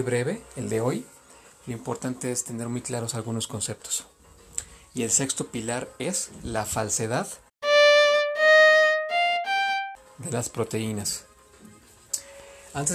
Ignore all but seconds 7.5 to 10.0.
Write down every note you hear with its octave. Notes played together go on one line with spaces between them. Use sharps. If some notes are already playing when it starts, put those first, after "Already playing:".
D5
D#5
F5
G5